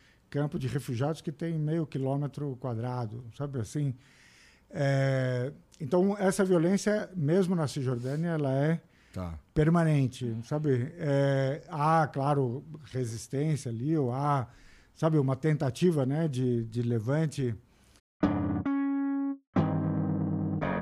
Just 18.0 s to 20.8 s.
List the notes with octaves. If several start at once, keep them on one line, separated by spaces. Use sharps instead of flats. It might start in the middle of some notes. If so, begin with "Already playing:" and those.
F2 G#2 C#3 D4
C#4
G2 D#3 E3 C4
F#1 F2 C#3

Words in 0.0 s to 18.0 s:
campo de refugiados que tem meio quilômetro quadrado, sabe assim? É, então, essa violência, mesmo na Cisjordânia, ela é tá. permanente, sabe? É, há, claro, resistência ali, ou há, sabe, uma tentativa né, de, de levante,